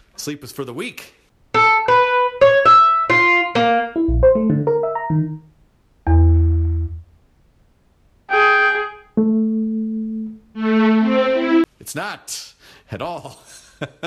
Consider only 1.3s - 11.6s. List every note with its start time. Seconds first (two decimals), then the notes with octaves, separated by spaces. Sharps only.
1.54 A4
1.88 B4
2.41 C#5
2.66 E5
3.10 F4
3.55 A#3
3.96 E4
4.08 A#1
4.23 C5
4.35 A3
4.50 D3
4.67 A#4
4.83 E5
4.95 A#5
5.10 D#3
6.07 E2
8.31 G#4 G5
9.17 A3
10.54 A3
10.99 C4
11.32 E4